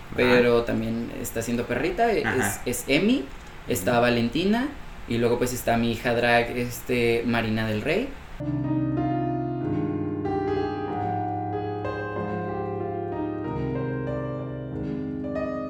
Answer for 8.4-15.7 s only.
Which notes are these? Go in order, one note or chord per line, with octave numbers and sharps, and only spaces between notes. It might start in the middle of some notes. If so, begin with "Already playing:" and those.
Already playing: C2 C3 D#3 D4
D#4
F4
G2 D#3 G#3
G4
G#4
G4
G#2 F3 G#3
G#4
C5
G#2 F3 G#3 C5
G4
F4
D#4
C2 C3 D#3 G#3 A#4
C5
D5
D5
F2 D#3 G#3
D5
D#5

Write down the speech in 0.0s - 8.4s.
pero también está haciendo perrita, es, Ajá. es Emi, está Valentina y luego pues está mi hija drag este Marina del Rey.